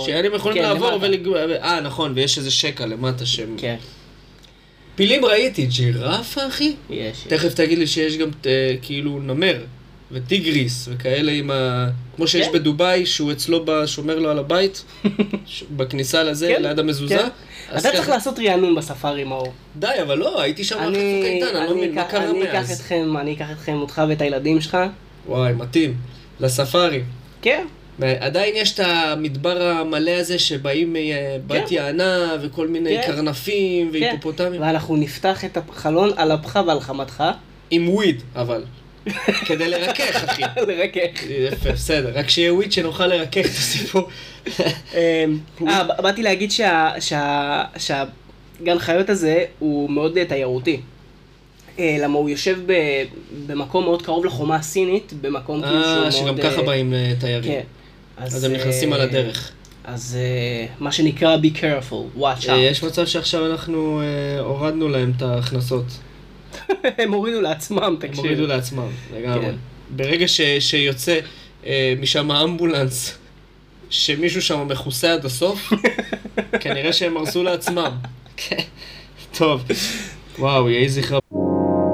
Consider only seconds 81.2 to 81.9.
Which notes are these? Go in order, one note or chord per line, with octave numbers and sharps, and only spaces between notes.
F#2 C#3 F3 G#3 D#4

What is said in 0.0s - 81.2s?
שהם יכולים כן, לעבור למטה. ולג... אה, נכון, ויש איזה שקע למטה שהם... כן, פילים ראיתי, ג'ירפה, אחי? יש. יש. תכף תגיד לי שיש גם אה, כאילו נמר, וטיגריס, וכאלה עם ה... כמו שיש כן. בדובאי, שהוא אצלו, ב... שומר לו על הבית, ש- בכניסה לזה, כן, ליד המזוזה. כן. אתה צריך ככה- לעשות רענון בספארי, מאור. די, אבל לא, הייתי שם אחרי צוק אני איתן, אני לא אני מבין, מה קרה אני אקח מאז? אתכם, אני אקח אתכם, אותך ואת הילדים שלך. וואי, מתאים. לספארי. כן. עדיין יש את המדבר המלא הזה שבאים מבת יענה וכל מיני כן. קרנפים כן. והיפופוטמים. ואנחנו נפתח את החלון על אפך ועל חמתך. עם וויד, אבל. כדי לרכך, אחי. לרכך. יפה, בסדר. רק שיהיה וויד שנוכל לרכך את הסיפור. אמ, אה, באתי להגיד שה- שה- שהגן חיות הזה הוא מאוד אה, תיירותי. אה, למה הוא יושב במקום מאוד קרוב לחומה הסינית, במקום כאילו שהוא מאוד... אה, שגם אה, ככה באים אה, תיירים. כן. אז הם נכנסים אה, על הדרך. אז אה, מה שנקרא be careful, watch אה, out. יש מצב שעכשיו אנחנו אה, הורדנו להם את ההכנסות. הם הורידו לעצמם, הם תקשיב. הורידו לעצמם, לגמרי. כן. ברגע ש- שיוצא אה, משם האמבולנס, שמישהו שם מכוסה עד הסוף, כנראה שהם הרסו לעצמם. כן. טוב, וואו, יהי זכרה